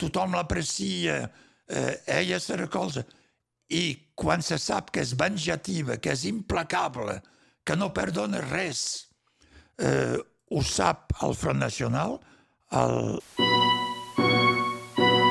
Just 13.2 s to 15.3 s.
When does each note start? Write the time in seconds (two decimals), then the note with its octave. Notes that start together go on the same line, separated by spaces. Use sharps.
13.39 A#2 F#3 B3 F#4 B5
14.18 A#2 F#3 B3 F#4 C#6
14.97 A#2 F#3 B3 F#4 B5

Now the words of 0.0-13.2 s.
tothom l'aprecia, eh, ella se recolza. I quan se sap que és venjativa, que és implacable, que no perdona res, eh, ho sap el Front Nacional, el,